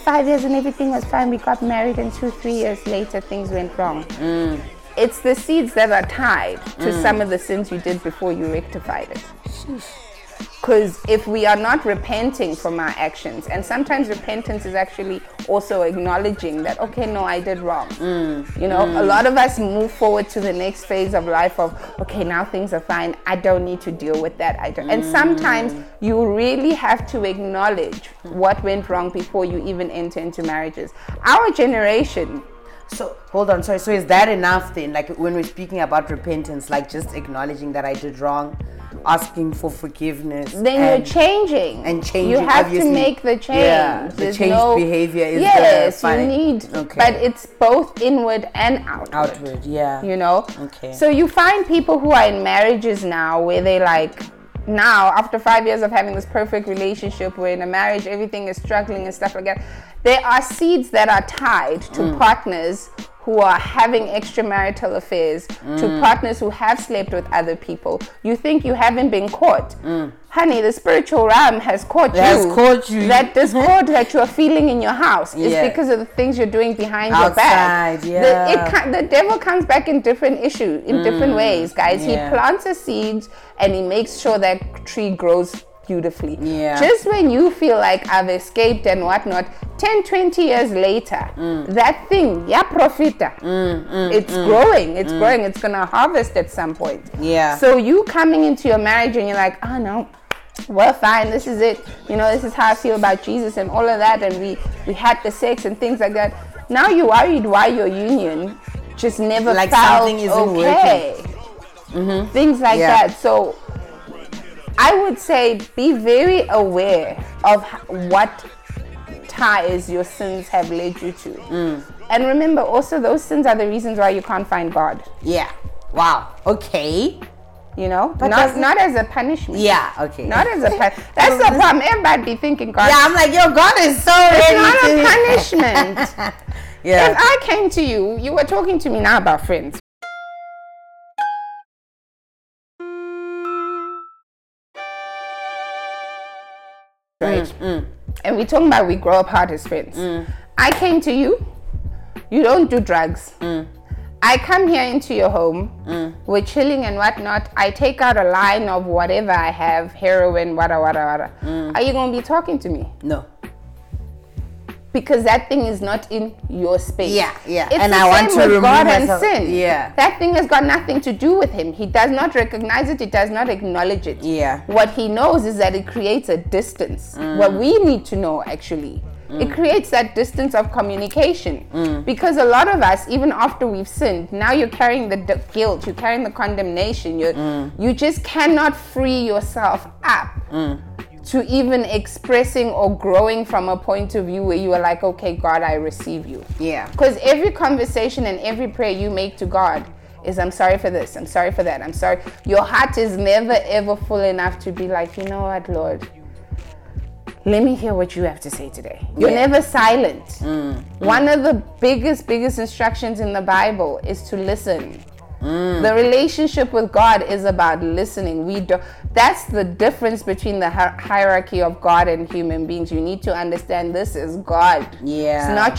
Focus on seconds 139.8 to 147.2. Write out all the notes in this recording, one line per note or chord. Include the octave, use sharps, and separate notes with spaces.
F5
G#5 G6
F4
E6
D5 G5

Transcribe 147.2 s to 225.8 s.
right? Mm, And we're talking about we grow apart as friends. I came to you, you don't do drugs. Mm. I come here into your home, we're chilling and whatnot. I take out a line of whatever I have, heroin, wada wada wada. Mm. Are you gonna be talking to me? no. Because that thing is not in your space. Yeah, yeah. It's And the I want to remove God myself- and sin. Yeah. That thing has got nothing to do with him. He does not recognize it. He does not acknowledge it. Yeah. What he knows is that it creates a distance. What we need to know actually. It creates that distance of communication because a lot of us, even after we've sinned, now you're carrying the d- guilt, you're carrying the condemnation. You you just cannot free yourself up to even expressing or growing from a point of view where you are like, okay, God, I receive you. Yeah. Because every conversation and every prayer you make to God is, I'm sorry for this, I'm sorry for that, I'm sorry. Your heart is never ever full enough to be like, you know what, Lord, let me hear what you have to say today. You're Yeah. never silent. Mm. One of the biggest, biggest instructions in the Bible is to listen. Mm. The relationship with God is about listening. We do that's the difference between the hi- hierarchy of God and human beings. You need to understand this is God. Yeah. It's not